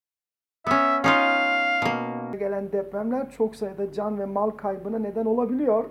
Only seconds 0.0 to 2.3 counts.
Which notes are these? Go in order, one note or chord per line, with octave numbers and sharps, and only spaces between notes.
B3 C#4 E5
C#4 D#4 F4 F5
B2 A#3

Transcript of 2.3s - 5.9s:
gelen gelen depremler çok sayıda can ve mal kaybına neden olabiliyor.